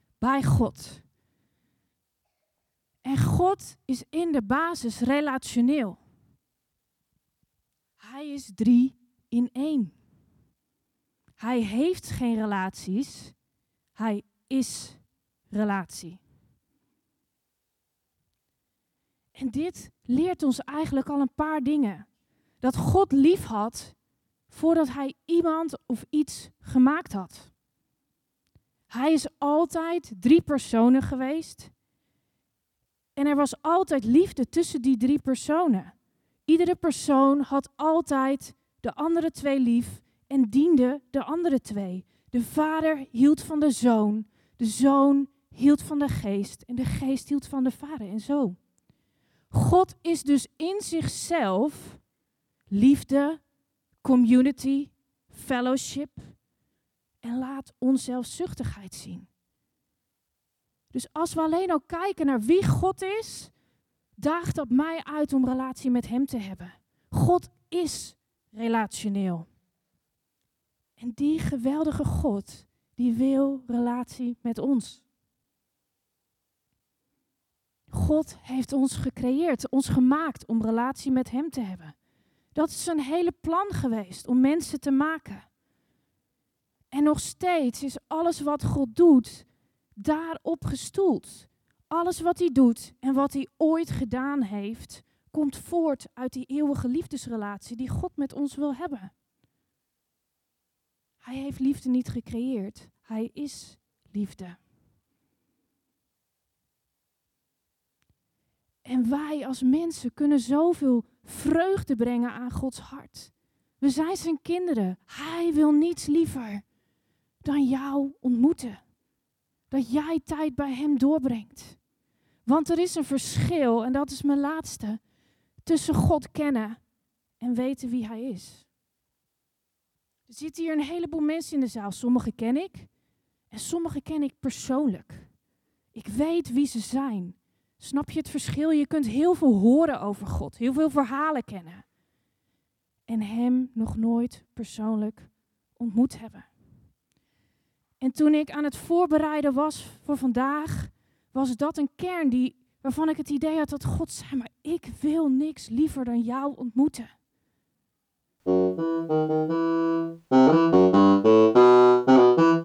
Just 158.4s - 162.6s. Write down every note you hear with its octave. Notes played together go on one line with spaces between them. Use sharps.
F#2
E3
D#3
D#3
E3
C3
D#3
E3
F#2
G2
A2
B2
C3
B2
E3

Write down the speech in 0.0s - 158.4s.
Bij God. En God is in de basis relationeel. Hij is drie in één. Hij heeft geen relaties. Hij is relatie. En dit leert ons eigenlijk al een paar dingen. Dat God lief had voordat hij iemand of iets gemaakt had. Hij is altijd drie personen geweest. En er was altijd liefde tussen die drie personen. Iedere persoon had altijd de andere twee lief en diende de andere twee. De vader hield van de zoon, de zoon hield van de geest en de geest hield van de vader en zo. God is dus in zichzelf liefde, community, fellowship en laat onzelfzuchtigheid zien. Dus als we alleen al kijken naar wie God is, daagt dat mij uit om relatie met Hem te hebben. God is relationeel. En die geweldige God, die wil relatie met ons. God heeft ons gecreëerd, ons gemaakt om relatie met Hem te hebben. Dat is zijn hele plan geweest om mensen te maken. En nog steeds is alles wat God doet daarop gestoeld. Alles wat hij doet en wat hij ooit gedaan heeft, komt voort uit die eeuwige liefdesrelatie die God met ons wil hebben. Hij heeft liefde niet gecreëerd, hij is liefde. En wij als mensen kunnen zoveel vreugde brengen aan Gods hart. We zijn zijn kinderen. Hij wil niets liever dan jou ontmoeten. Dat jij tijd bij hem doorbrengt. Want er is een verschil, en dat is mijn laatste, tussen God kennen en weten wie Hij is. Er zitten hier een heleboel mensen in de zaal. Sommige ken ik en sommige ken ik persoonlijk. Ik weet wie ze zijn. Snap je het verschil? Je kunt heel veel horen over God, heel veel verhalen kennen. En Hem nog nooit persoonlijk ontmoet hebben. En toen ik aan het voorbereiden was voor vandaag, was dat een kern die, waarvan ik het idee had dat God zei, maar ik wil niks liever dan jou ontmoeten.